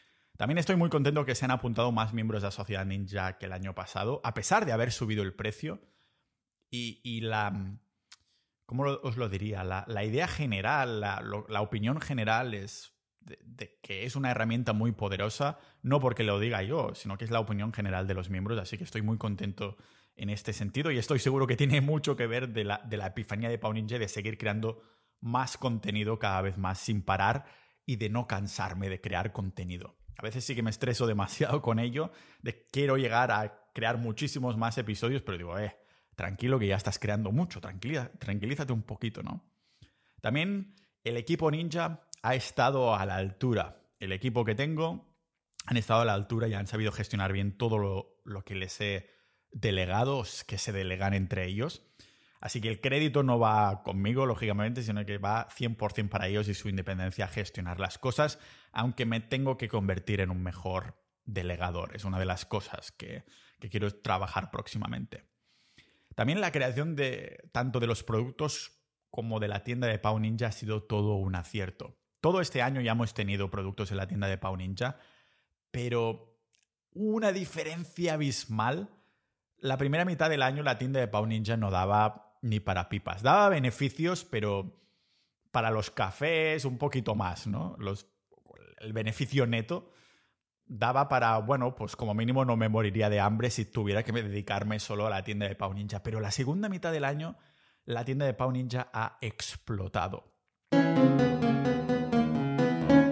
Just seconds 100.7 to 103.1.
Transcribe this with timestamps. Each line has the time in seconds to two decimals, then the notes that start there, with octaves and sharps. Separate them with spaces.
100.72 E3 C#4
100.96 C#3 C4
101.19 D#2 B3
101.42 C#3 A#3
101.65 D#2 B3
101.88 D#2 B3
102.12 D#2 A#3
102.35 C#3
102.58 E3 B3
102.81 D#2
102.90 C#4